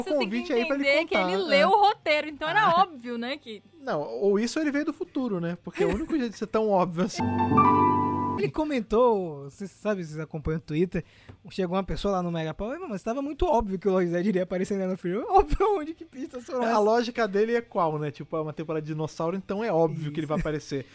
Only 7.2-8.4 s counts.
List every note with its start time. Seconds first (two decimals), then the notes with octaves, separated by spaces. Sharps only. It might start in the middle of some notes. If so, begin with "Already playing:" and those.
Already playing: G1 G5 A5
7.38 A5
7.51 D3
7.57 D6
7.65 B5